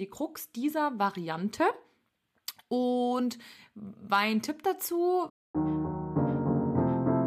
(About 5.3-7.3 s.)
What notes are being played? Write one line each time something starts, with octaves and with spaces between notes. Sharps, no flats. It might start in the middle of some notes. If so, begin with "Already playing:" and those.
D#2 D#3 F#3
D#2 D#3 F#3
G1 F2 C#3 F#3 A#3
G1 F2 C#3 F#3 A#3
C3 F3 A3 C4 E4
C3 F3 A3 C4 E4